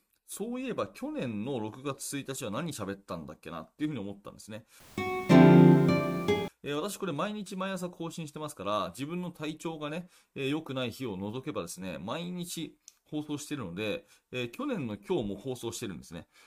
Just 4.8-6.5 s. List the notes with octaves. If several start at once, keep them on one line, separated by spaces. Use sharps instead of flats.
F#4
D3 F3 C4 E4 F4 G4
D5
G#4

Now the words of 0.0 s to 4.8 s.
そういえば去年の6月1日は何喋ったんだっけなっていうふうに思ったんですね。